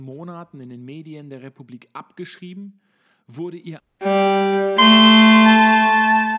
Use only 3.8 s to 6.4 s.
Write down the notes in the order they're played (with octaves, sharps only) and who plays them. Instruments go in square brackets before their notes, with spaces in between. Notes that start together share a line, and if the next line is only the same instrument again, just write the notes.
[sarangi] G3
[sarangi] A3 [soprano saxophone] C6
[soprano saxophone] A5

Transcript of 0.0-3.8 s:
Monaten in den Medien der Republik abgeschrieben, wurde ihr